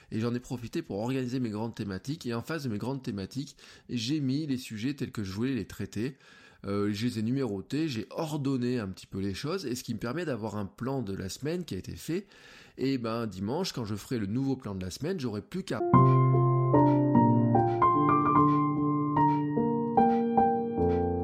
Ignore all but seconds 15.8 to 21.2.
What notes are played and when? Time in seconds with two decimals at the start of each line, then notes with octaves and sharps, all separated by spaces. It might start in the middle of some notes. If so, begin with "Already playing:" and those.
Already playing: F4
15.93 C3 C6
16.33 F4
16.73 D4 A#5
17.15 A#2 A#5
17.54 F4 G5
17.82 C6
17.95 D3
18.09 D6
18.26 D6
18.35 D3 C6
18.76 D3
19.16 D3 A#5
19.56 A#3
19.97 A#3 G5
20.37 A#3 G5
20.77 F2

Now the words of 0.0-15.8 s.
et j'en ai profité pour organiser mes grandes thématiques et en face de mes grandes thématiques, j'ai mis les sujets tels que je voulais les traiter. Euh, je les ai numérotés, j'ai ordonné un petit peu les choses, et ce qui me permet d'avoir un plan de la semaine qui a été fait. Et ben dimanche, quand je ferai le nouveau plan de la semaine, j'aurai plus qu'à